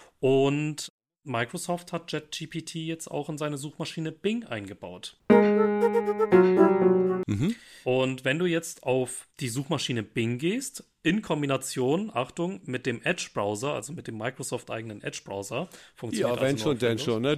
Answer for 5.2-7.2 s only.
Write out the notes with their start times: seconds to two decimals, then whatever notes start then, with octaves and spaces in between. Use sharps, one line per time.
5.30 G#3 A#4
5.55 A4
5.81 A#4
5.94 A#4
6.06 G#4
6.19 A4
6.31 F#3 F4
6.57 G3 E4
6.81 F#3 F4
7.07 F#4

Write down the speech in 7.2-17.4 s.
Mhm. Und wenn du jetzt auf die Suchmaschine Bing gehst, in Kombination, Achtung, mit dem Edge-Browser, also mit dem Microsoft-eigenen Edge-Browser, funktioniert Ja, wenn also schon, denn schon, ne?